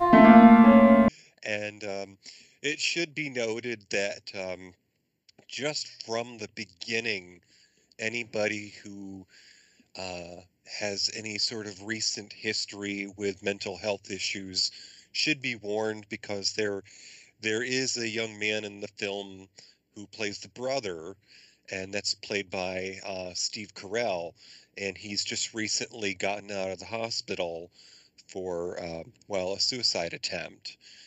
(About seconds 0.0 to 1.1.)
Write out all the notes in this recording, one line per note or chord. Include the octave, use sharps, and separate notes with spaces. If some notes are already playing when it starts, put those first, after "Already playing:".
Already playing: F4
A3
A#3
C#4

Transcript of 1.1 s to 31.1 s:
And um, it should be noted that um, just from the beginning, anybody who uh, has any sort of recent history with mental health issues should be warned because there there is a young man in the film who plays the brother and that's played by uh, Steve Carell, and he's just recently gotten out of the hospital for uh, well a suicide attempt.